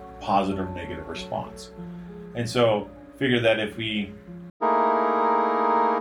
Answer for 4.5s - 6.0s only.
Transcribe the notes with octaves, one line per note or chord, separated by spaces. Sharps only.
A3 A#3 D#4 E4 G#4 A#4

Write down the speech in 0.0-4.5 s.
positive or negative response. And so, figure that if we